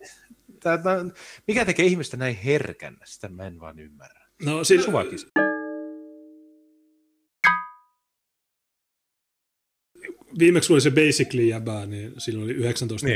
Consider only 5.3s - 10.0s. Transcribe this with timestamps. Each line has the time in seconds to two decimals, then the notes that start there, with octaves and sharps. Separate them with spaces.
5.36 D#4 A4 D5
7.44 B5 D#6 G6 G#6 C7 C#7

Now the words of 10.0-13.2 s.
viimeksi oli se Basically jäbää, niin silloin oli 19 niin.